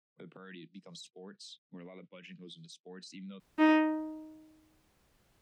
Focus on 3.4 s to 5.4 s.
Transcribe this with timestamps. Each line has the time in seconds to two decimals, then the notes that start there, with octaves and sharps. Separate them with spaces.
3.58 D#4